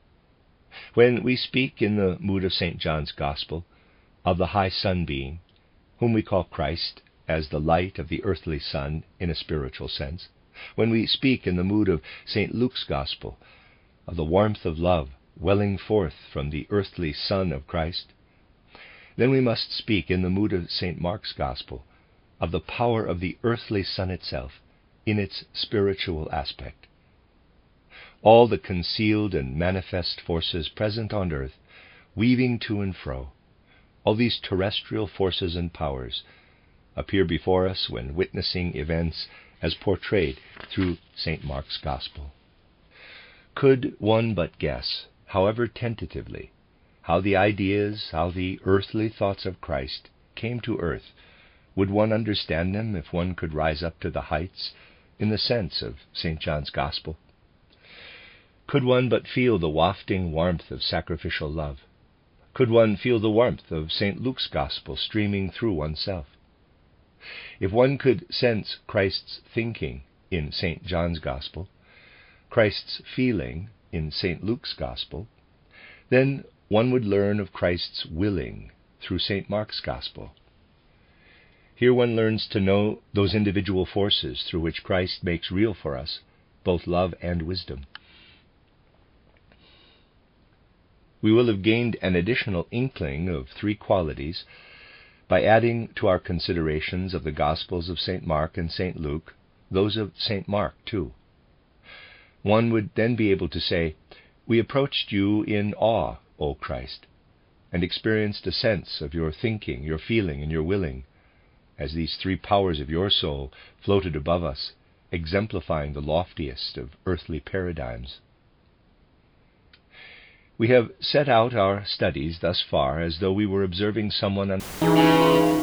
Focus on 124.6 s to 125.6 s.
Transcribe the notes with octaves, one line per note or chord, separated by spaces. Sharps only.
E3 D#4 G#4
C#3 G#5
F4
F5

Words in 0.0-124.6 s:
When we speak in the mood of St. John's Gospel of the high sun being, whom we call Christ as the light of the earthly sun in a spiritual sense, when we speak in the mood of St. Luke's Gospel of the warmth of love welling forth from the earthly sun of Christ, then we must speak in the mood of St. Mark's Gospel of the power of the earthly sun itself in its spiritual aspect all the concealed and manifest forces present on earth, weaving to and fro, all these terrestrial forces and powers, appear before us when witnessing events as portrayed through St. Mark's Gospel. Could one but guess, however tentatively, how the ideas, how the earthly thoughts of Christ came to earth, would one understand them if one could rise up to the heights in the sense of St. John's Gospel? Could one but feel the wafting warmth of sacrificial love? Could one feel the warmth of St. Luke's Gospel streaming through oneself? If one could sense Christ's thinking in St. John's Gospel, Christ's feeling in St. Luke's Gospel, then one would learn of Christ's willing through St. Mark's Gospel. Here one learns to know those individual forces through which Christ makes real for us both love and wisdom. we will have gained an additional inkling of three qualities by adding to our considerations of the Gospels of St. Mark and St. Luke those of St. Mark, too. One would then be able to say, We approached you in awe, O Christ, and experienced a sense of your thinking, your feeling, and your willing, as these three powers of your soul floated above us, exemplifying the loftiest of earthly paradigms. We have set out our studies thus far as though we were observing someone on